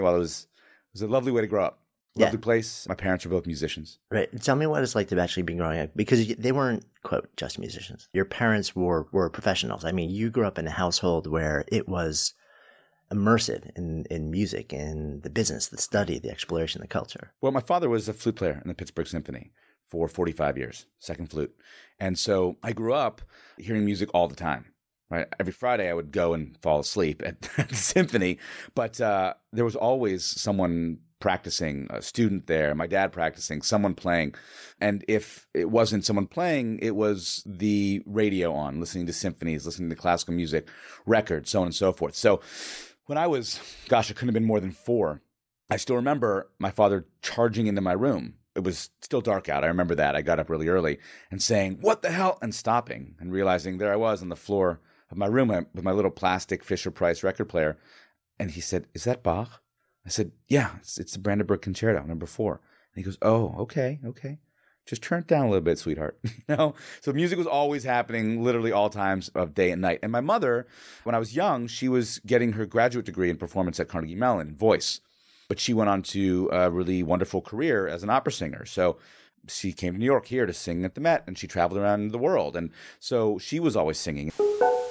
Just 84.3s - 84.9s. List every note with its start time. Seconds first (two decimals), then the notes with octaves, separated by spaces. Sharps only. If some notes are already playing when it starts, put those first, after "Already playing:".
84.39 G#4
84.61 B4 F#5 A5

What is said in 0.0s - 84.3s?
Well, it was it was a lovely way to grow up. Lovely Yeah. place. My parents were both musicians. Right. Tell me what it's like to actually be growing up because they weren't quote just musicians. Your parents were were professionals. I mean, you grew up in a household where it was immersive in in music, in the business, the study, the exploration, the culture. Well, my father was a flute player in the Pittsburgh Symphony for 45 years, second flute. And so I grew up hearing music all the time. Right. Every Friday I would go and fall asleep at, the symphony, but uh, there was always someone practicing, a student there, my dad practicing, someone playing. And if it wasn't someone playing, it was the radio on, listening to symphonies, listening to classical music, records, so on and so forth. So when I was, gosh, I couldn't have been more than four. I still remember my father charging into my room. It was still dark out. I remember that. I got up really early and saying, What the hell? and stopping and realizing there I was on the floor of my room uh, with my little plastic Fisher Price record player. And he said, Is that Bach? I said, Yeah, it's, it's the Brandenburg Concerto, number four. And he goes, Oh, okay, okay. Just turn it down a little bit, sweetheart. you know? So music was always happening literally all times of day and night. And my mother, when I was young, she was getting her graduate degree in performance at Carnegie Mellon in voice. But she went on to a really wonderful career as an opera singer. So she came to New York here to sing at the Met and she traveled around the world. And so she was always singing.